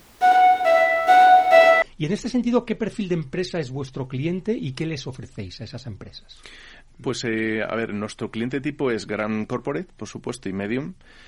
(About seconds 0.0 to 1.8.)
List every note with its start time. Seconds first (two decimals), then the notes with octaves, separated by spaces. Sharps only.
0.22 F#5
0.65 E5
1.08 F#5
1.52 E5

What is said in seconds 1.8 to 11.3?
Y en este sentido, ¿qué perfil de empresa es vuestro cliente y qué les ofrecéis a esas empresas? Pues, eh, a ver, nuestro cliente tipo es Gran Corporate, por supuesto, y Medium,